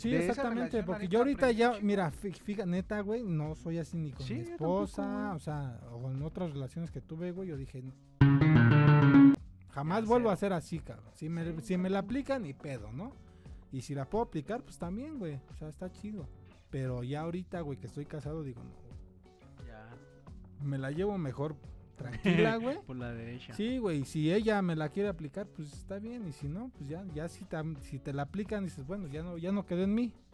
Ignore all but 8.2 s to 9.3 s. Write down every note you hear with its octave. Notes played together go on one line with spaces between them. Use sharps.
C#3
D#3
A#2
D3
D3
C#3
C#4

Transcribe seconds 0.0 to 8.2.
Sí, exactamente. Porque yo ahorita ya, mira, fíjate, neta, güey, no soy así ni con Sí, mi yo esposa, tampoco, o sea, o en otras relaciones que tuve, güey, yo dije,